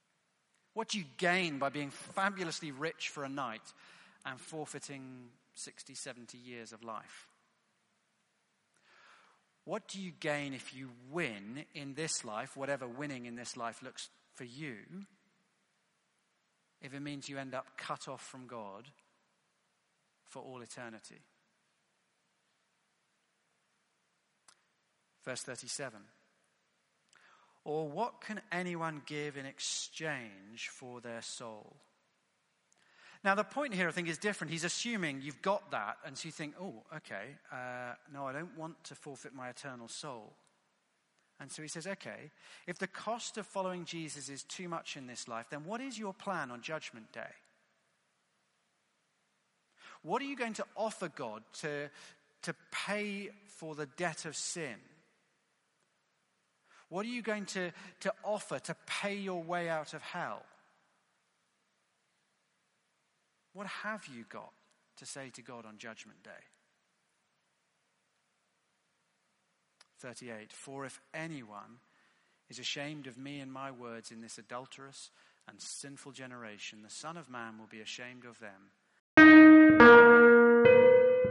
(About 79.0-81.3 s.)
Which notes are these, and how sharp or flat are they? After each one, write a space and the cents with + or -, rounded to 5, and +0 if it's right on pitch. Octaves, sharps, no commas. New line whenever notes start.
D#4 +5
A#3 +25
B4 +35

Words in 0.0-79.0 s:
What do you gain by being fabulously rich for a night and forfeiting 60, 70 years of life? What do you gain if you win in this life, whatever winning in this life looks for you, if it means you end up cut off from God for all eternity? Verse 37. Or what can anyone give in exchange for their soul? Now, the point here, I think, is different. He's assuming you've got that, and so you think, oh, okay, uh, no, I don't want to forfeit my eternal soul. And so he says, okay, if the cost of following Jesus is too much in this life, then what is your plan on Judgment Day? What are you going to offer God to, to pay for the debt of sin? What are you going to, to offer to pay your way out of hell? What have you got to say to God on Judgment Day? 38 For if anyone is ashamed of me and my words in this adulterous and sinful generation, the Son of Man will be ashamed of them